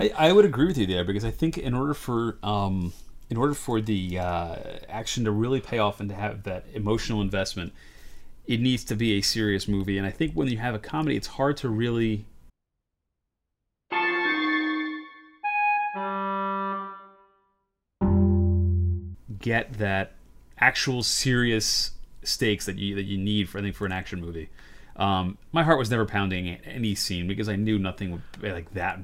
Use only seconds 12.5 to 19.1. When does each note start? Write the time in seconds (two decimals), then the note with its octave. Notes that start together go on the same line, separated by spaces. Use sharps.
13.92 F4 A5 C#6 A6 C7
14.25 D#4
15.44 G#5
15.95 G3
18.01 F2 G3 F4